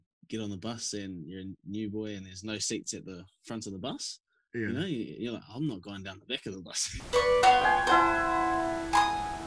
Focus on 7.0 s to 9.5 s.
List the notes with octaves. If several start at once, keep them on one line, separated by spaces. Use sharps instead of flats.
B4 D5 C#6
B3 F4 C#5 F#5
G5 G#5
E4 C5 F#5 A5
G#5 C6 D#6